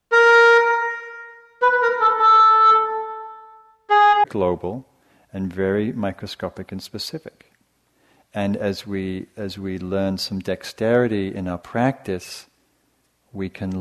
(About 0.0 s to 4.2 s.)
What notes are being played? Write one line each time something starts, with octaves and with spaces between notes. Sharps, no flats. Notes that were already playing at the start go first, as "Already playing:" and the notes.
A#4
B4
A#4
A4
A4
G#4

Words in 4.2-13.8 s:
global and very microscopic and specific. And as we, as we learn some dexterity in our practice, we can